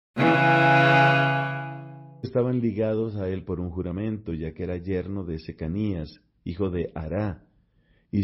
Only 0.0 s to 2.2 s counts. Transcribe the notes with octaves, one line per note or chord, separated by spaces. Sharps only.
C#3 E3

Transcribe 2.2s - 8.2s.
estaban ligados a él por un juramento, ya que era yerno de Secanías, hijo de Ará, y